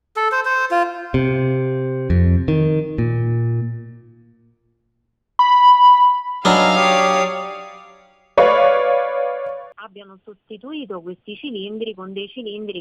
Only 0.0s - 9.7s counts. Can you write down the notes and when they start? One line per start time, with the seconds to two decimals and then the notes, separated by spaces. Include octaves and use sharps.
0.17 A4
0.32 C5
0.45 C5
0.71 F4
1.14 C3
2.10 F2
2.48 D#3
2.98 A#2
5.39 B5
6.45 F#3 B3 D4 D#4 F5 G#5 E6 F6
6.76 G4 C#5 D5 D#6
8.37 B4 C#5 D5 F5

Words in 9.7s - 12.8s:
abbiano sostituito questi cilindri con dei cilindri